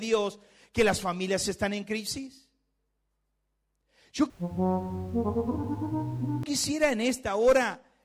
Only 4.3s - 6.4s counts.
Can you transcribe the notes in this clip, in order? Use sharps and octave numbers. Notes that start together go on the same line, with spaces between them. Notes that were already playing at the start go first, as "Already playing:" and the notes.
F3
F2
F#2 F#3
F#2
F2
A#3
F#2 G#3
F2 A#3
F#2 B3
D#4
G#2 D4
D4
D#4
B2 D#4
B3
D4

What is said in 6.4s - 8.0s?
quisiera en esta hora